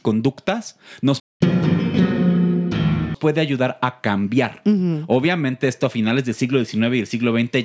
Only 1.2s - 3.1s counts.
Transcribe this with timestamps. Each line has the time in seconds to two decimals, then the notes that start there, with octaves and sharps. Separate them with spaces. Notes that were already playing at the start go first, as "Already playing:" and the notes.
1.42 E3 F#3 B3
1.62 G2 D3 F3 G3
1.79 A#3
1.94 F3 G#3 A#3 B3
2.71 G#1 D#2 A2 D#3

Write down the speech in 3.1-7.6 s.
puede ayudar a cambiar. Obviamente esto a finales del siglo XIX y el siglo XX